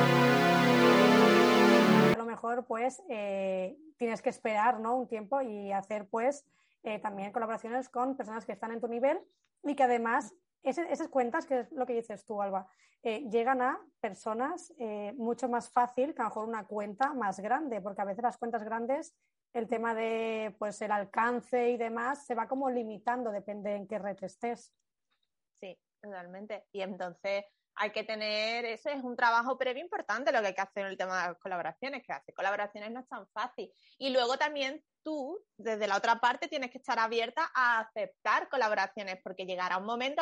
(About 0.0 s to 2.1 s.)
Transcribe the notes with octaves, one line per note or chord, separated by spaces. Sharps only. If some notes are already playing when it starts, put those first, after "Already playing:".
Already playing: C#3 F3 B3 F4 B4
G#3 B3 F4 A4 D5
D3 F#3 A3